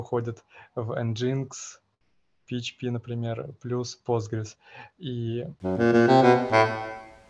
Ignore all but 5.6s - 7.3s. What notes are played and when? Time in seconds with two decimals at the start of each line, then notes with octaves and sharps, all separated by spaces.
5.63 F#2
5.78 A#2
5.93 A#2
6.08 C3
6.23 B2
6.52 A2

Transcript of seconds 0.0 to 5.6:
уходят в Nginx, PHP, например, плюс Postgres. И